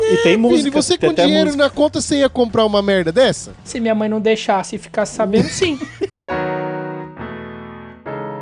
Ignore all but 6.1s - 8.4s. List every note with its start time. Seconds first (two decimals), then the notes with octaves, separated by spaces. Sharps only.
6.28 D#3 F#3 B3 F#4 C#5
7.17 E2 B2 A3
8.06 C#3 E3 G#3 D#4 A4